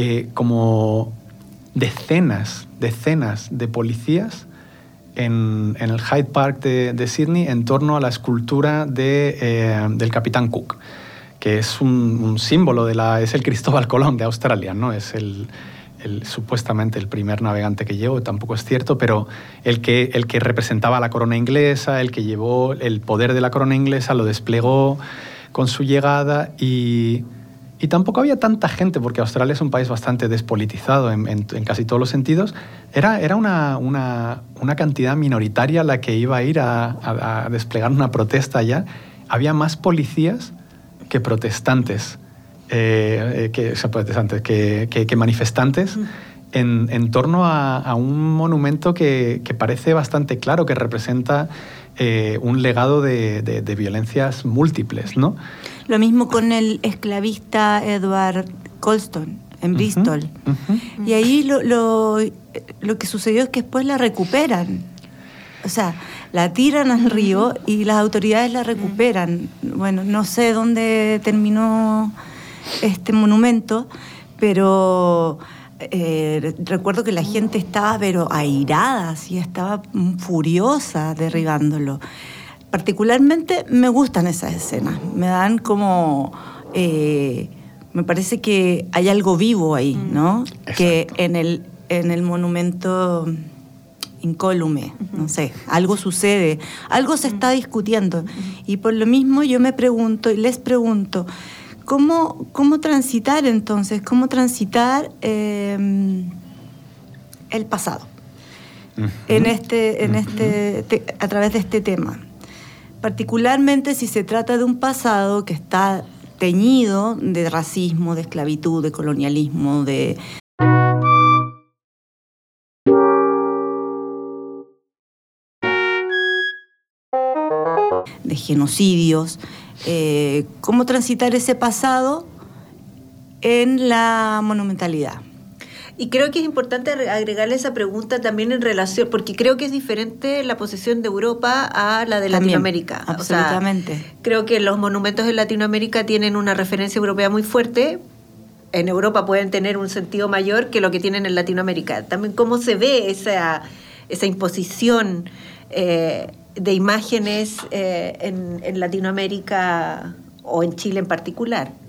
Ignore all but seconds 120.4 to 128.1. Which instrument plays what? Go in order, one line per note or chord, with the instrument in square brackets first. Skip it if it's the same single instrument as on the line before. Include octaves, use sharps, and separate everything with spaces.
[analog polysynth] B2 D#4 B4 [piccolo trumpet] F#4
[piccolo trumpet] D6
[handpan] C#4 G4 A#4
[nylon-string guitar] F#4 F5 G#5 [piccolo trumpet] A#4
[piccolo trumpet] G#6
[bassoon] C4
D#4
D#3
E3
G#4
F#2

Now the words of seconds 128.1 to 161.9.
genocidios. Eh, ¿Cómo transitar ese pasado en la monumentalidad? Y creo que es importante agregarle esa pregunta también en relación, porque creo que es diferente la posición de Europa a la de Latinoamérica. Absolutamente. creo que los monumentos en Latinoamérica tienen una referencia europea muy fuerte. En Europa pueden tener un sentido mayor que lo que tienen en Latinoamérica. También cómo se ve esa, esa imposición eh, de imágenes eh, en Latinoamérica o en Chile en particular.